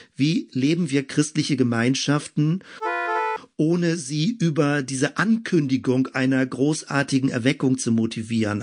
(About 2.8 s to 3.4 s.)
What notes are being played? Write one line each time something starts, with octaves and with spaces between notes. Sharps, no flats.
A4
F4 B4
A4
B4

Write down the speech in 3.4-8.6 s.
ohne sie über diese Ankündigung einer großartigen Erweckung zu motivieren?